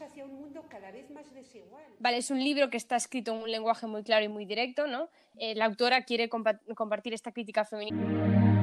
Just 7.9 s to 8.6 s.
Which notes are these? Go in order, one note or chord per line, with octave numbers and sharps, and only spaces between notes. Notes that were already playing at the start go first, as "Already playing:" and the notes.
Already playing: G#2 G3 A#3 D#4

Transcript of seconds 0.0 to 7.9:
hacia un mundo cada vez más desigual. Vale, es un libro que está escrito en un lenguaje muy claro y muy directo, ¿no? Eh, la autora quiere compa- compartir esta crítica